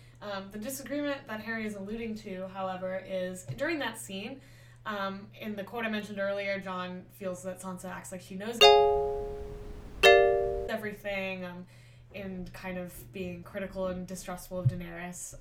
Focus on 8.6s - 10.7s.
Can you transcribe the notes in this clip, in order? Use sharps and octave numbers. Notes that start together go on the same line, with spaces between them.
G#4 C#5 F5 G#5
G4 A#4 D5 F5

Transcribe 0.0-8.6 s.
Um, the disagreement that Harry is alluding to, however, is during that scene. Um, in the quote I mentioned earlier, Jon feels that Sansa acts like she knows